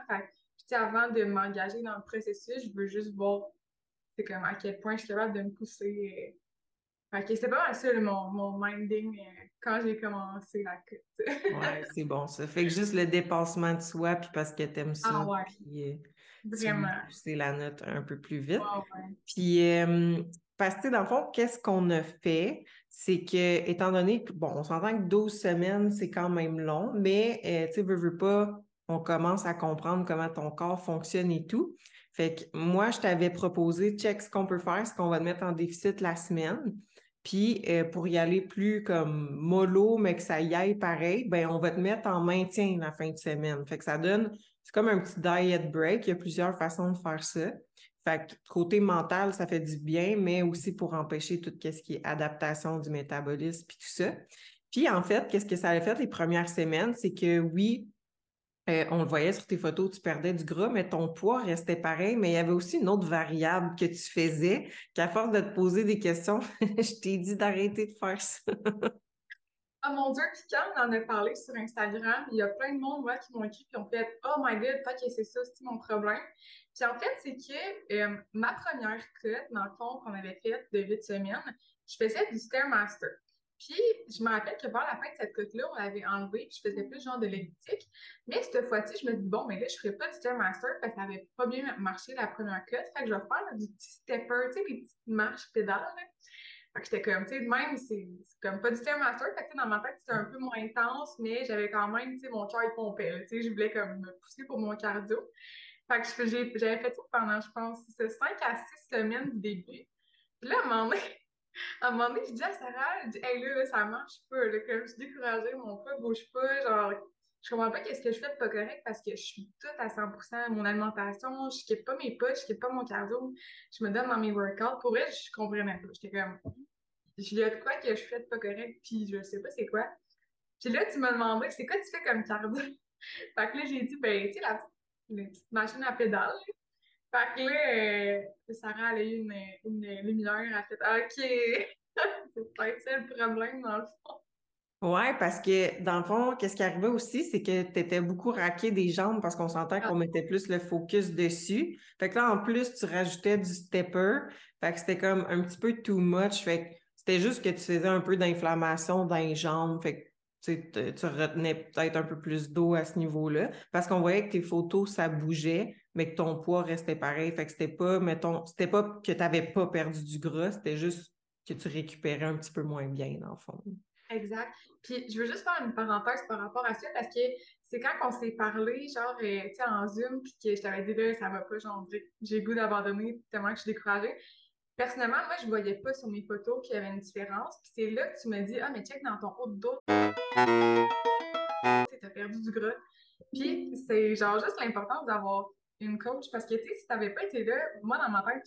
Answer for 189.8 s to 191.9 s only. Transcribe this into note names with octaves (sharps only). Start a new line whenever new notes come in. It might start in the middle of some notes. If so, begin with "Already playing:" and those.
G#2 B4
E5
B4
B2 B5
A#2 A#4
G#5
A#4
E5
A#4
E4
E5
G#5
B2 G#4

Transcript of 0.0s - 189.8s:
Fait puis avant de m'engager dans le processus, je veux juste voir comme à quel point je suis capable de me pousser. Euh. Que c'est pas mal ça mon, mon minding quand j'ai commencé la cote. ouais, c'est bon ça. Fait que juste le dépassement de soi, puis parce que t'aimes ça. Ah ouais. Vraiment. pousser la note un peu plus vite. Puis, euh, parce que, dans le fond, qu'est-ce qu'on a fait? C'est que, étant donné que, bon, on s'entend que 12 semaines, c'est quand même long, mais, euh, tu sais, veux, veux pas, on commence à comprendre comment ton corps fonctionne et tout. Fait que moi, je t'avais proposé, check ce qu'on peut faire, ce qu'on va te mettre en déficit la semaine. Puis euh, pour y aller plus comme mollo, mais que ça y aille pareil, ben on va te mettre en maintien la fin de semaine. Fait que ça donne c'est comme un petit diet break. Il y a plusieurs façons de faire ça. Fait que côté mental, ça fait du bien, mais aussi pour empêcher tout ce qui est adaptation du métabolisme puis tout ça. Puis en fait, qu'est-ce que ça a fait les premières semaines? C'est que oui, euh, on le voyait sur tes photos, tu perdais du gras, mais ton poids restait pareil. Mais il y avait aussi une autre variable que tu faisais, qu'à force de te poser des questions, je t'ai dit d'arrêter de faire ça. Oh mon Dieu, puis quand on en a parlé sur Instagram, il y a plein de monde moi, qui m'ont écrit et ont fait Oh my god, que c'est ça, c'est mon problème. Puis en fait, c'est que euh, ma première cut, dans le fond, qu'on avait faite de 8 semaines, je faisais du Stairmaster. Puis, je me rappelle que par la fin de cette cote-là, on l'avait enlevé, puis je faisais plus genre de l'elliptique. Mais cette fois-ci, je me dis, bon, mais là, je ferais pas du Stairmaster parce que ça avait pas bien marché la première cut. Fait que je vais faire du petit stepper, tu sais, des petites marches pédales. Fait que j'étais comme, tu sais, même, c'est comme pas du Stairmaster. Fait que dans ma tête, c'était un peu moins intense, mais j'avais quand même, tu sais, mon cœur, il pompait. Tu sais, je voulais comme me pousser pour mon cardio. Fait que j'avais fait ça pendant, je pense, 5 à 6 semaines du début. Puis là, à un moment donné, à un moment donné, je dis à Sarah, je dis, hey, là, ça marche pas. Là, comme je suis découragée, mon poids bouge pas. Genre, je comprends pas qu'est-ce que je fais de pas correct parce que je suis toute à 100% mon alimentation, je quitte pas mes poches, je quitte pas mon cardio, je me donne dans mes workouts. Pour elle, je comprenais pas. J'étais comme, il y a de quoi que je fais de pas correct, puis je sais pas c'est quoi. Puis là, tu m'as demandé, c'est quoi tu fais comme cardio? fait que là, j'ai dit, ben, tu sais, la, petite machine à pédale. Fait que là, euh, Sarah, elle a eu une, une lumière, elle a fait, OK, c'est peut-être ça le problème dans le fond. Ouais, parce que dans le fond, qu'est-ce qui arrivait aussi, c'est que tu étais beaucoup raqué des jambes parce qu'on sentait qu'on ah. mettait plus le focus dessus. Fait que là, en plus, tu rajoutais du stepper. Fait que c'était comme un petit peu too much. Fait que c'était juste que tu faisais un peu d'inflammation dans les jambes. Fait que tu, retenais peut-être un peu plus d'eau à ce niveau-là. Parce qu'on voyait que tes photos, ça bougeait, mais que ton poids restait pareil. Fait que c'était pas, mettons, c'était pas que tu n'avais pas perdu du gras, c'était juste que tu récupérais un petit peu moins bien, dans le fond. Exact. Puis je veux juste faire une parenthèse par rapport à ça parce que c'est quand on s'est parlé, genre, euh, tu sais, en Zoom, puis que je t'avais dit, là, ça va pas, genre, j'ai le goût d'abandonner tellement que je suis découragée. Personnellement, moi, je voyais pas sur mes photos qu'il y avait une différence. Puis c'est là que tu me dis, ah, mais check dans ton haut de dos,